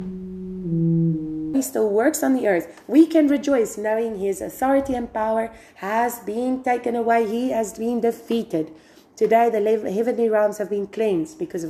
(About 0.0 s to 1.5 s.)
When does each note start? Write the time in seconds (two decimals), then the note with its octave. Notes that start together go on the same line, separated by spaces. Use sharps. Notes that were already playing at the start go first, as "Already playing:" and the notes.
Already playing: F#3
0.66 E3
1.11 D#3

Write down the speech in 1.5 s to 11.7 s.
he still works on the earth, we can rejoice knowing his authority and power has been taken away. He has been defeated. Today, the heavenly realms have been cleansed because of